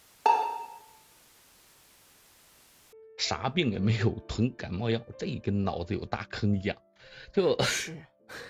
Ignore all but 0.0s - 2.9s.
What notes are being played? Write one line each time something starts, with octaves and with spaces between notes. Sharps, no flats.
A5 A#5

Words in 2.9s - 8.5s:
啥病也没有，囤感冒药，这跟脑子有大坑一样，就是